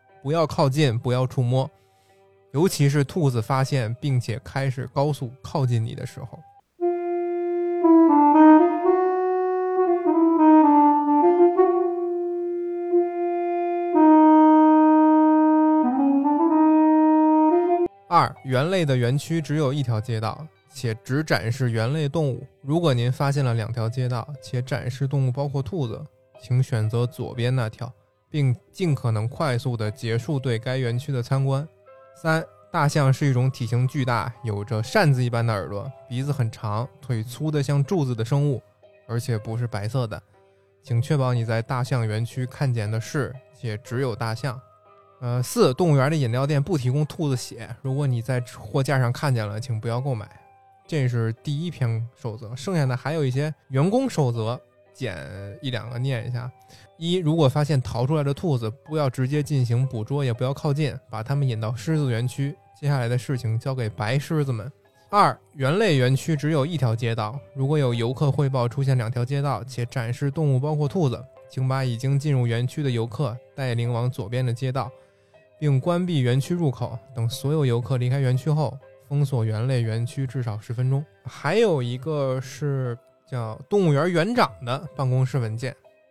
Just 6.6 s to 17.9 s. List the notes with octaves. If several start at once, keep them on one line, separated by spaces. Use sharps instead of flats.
F4
E4
D4
D#4
F4
F#4
F#4
F4
D#4
E4
D#4
D4
D4
F4
F4
F#4
F4
F4
D#4
B3
C4
C#4
C#4
D4
E4
D#4
F4
F4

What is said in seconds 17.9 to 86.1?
二，猿类的园区只有一条街道，且只展示猿类动物。如果您发现了两条街道，且展示动物包括兔子，请选择左边那条，并尽可能快速地结束对该园区的参观。三，大象是一种体型巨大、有着扇子一般的耳朵、鼻子很长、腿粗得像柱子的生物，而且不是白色的。请确保你在大象园区看见的是且只有大象。呃，四，动物园的饮料店不提供兔子血。如果你在货架上看见了，请不要购买。这是第一篇守则，剩下的还有一些员工守则，捡一两个念一下。一，如果发现逃出来的兔子，不要直接进行捕捉，也不要靠近，把它们引到狮子园区。接下来的事情交给白狮子们。二，园类园区只有一条街道，如果有游客汇报出现两条街道，且展示动物包括兔子，请把已经进入园区的游客带领往左边的街道，并关闭园区入口。等所有游客离开园区后，封锁园类园区至少十分钟。还有一个是叫动物园园长的办公室文件。